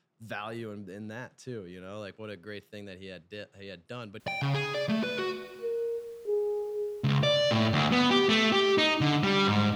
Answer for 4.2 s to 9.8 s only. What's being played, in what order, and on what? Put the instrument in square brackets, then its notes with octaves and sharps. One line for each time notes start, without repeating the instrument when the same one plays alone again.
[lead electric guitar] G5
C#3
G#4
D5
A3
B4
F#4
[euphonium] A#4
G#4
[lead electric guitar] C#2
D5
A2
D2
B3
G4
A3
G4
D#4
D3
G3
G#2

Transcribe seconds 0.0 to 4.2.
value in, in that too. You know, like what a great thing that he had di- he had done, but